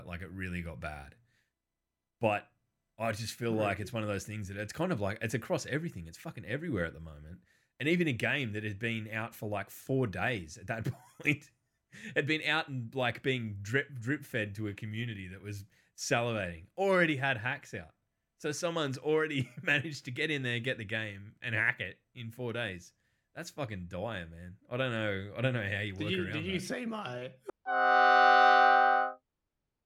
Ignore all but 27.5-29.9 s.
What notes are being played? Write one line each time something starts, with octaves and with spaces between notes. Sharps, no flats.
C4 G4 D#5 F#5